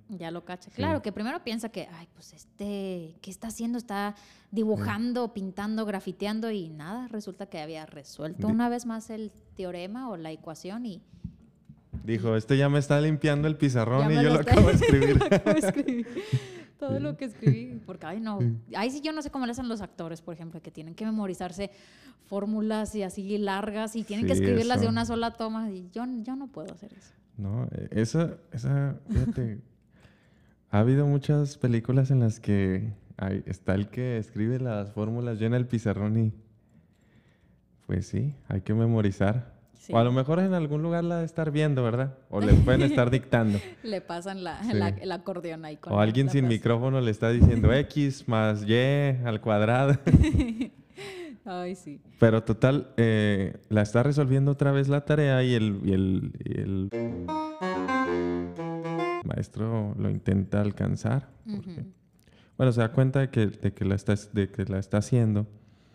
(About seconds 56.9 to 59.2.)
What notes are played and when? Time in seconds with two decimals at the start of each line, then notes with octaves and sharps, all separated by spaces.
56.93 A#2
57.09 F2
57.28 D#4
57.61 F#3
57.74 F#2
57.88 C4
58.06 F2
58.58 E3
58.84 E3
58.99 F4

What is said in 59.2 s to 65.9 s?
maestro lo intenta alcanzar. Bueno, se da cuenta de que, de que, la está, de que la está haciendo